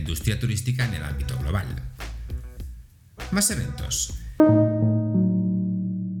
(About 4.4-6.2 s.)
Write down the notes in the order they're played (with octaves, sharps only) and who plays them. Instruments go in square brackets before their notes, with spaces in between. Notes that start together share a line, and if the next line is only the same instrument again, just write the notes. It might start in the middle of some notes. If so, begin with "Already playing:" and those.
Already playing: [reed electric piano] D#4
A2
A2
F#3